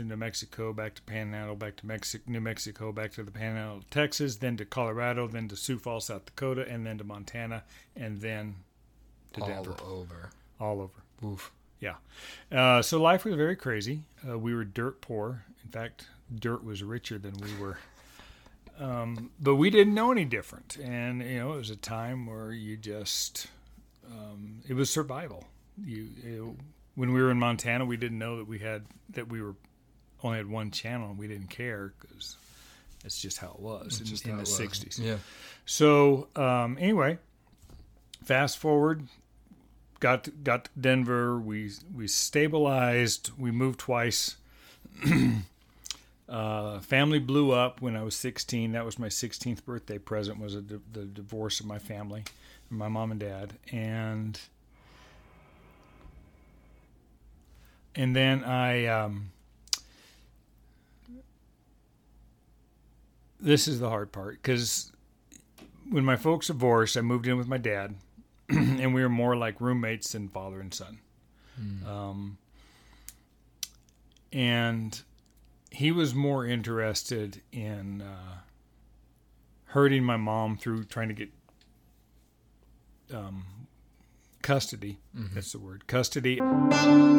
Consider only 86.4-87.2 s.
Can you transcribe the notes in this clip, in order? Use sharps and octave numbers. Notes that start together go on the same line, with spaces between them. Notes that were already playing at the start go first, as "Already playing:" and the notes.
Already playing: C4
D3
C4 D4
D3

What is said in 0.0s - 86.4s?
New Mexico, back to Panhandle, back to Mexico, New Mexico, back to the Panhandle of Texas, then to Colorado, then to Sioux Falls, South Dakota, and then to Montana, and then to All Denver, over. all over. Oof. Yeah. Uh, so life was very crazy. Uh, we were dirt poor. In fact, dirt was richer than we were. Um, but we didn't know any different. And, you know, it was a time where you just, um, it was survival. You, you when we were in Montana, we didn't know that we had, that we were only had one channel and we didn't care because that's just how it was in, Just in the was. 60s. Yeah. So um, anyway, fast forward, got got Denver. We we stabilized. We moved twice. uh, family blew up when I was 16. That was my 16th birthday present. Was di- the divorce of my family, my mom and dad, and and then I. Um, this is the hard part because when my folks divorced, I moved in with my dad, and we were more like roommates than father and son. Um, and he was more interested in uh, hurting my mom through trying to get um, custody. That's the word custody